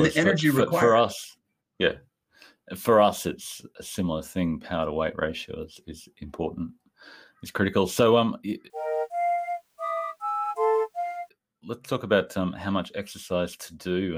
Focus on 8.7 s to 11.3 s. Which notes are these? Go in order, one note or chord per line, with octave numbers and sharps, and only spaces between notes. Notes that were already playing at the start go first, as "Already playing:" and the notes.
A#4 D#5 G5
F5
E5 D6 D#6
G#5 E6
A4 F5 A5 C6
F5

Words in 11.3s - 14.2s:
let's talk about um, how much exercise to do.